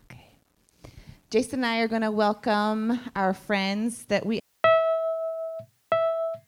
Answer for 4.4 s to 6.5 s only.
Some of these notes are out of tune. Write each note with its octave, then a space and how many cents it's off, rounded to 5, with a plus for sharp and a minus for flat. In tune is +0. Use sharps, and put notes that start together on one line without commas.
E5 -20
E5 -5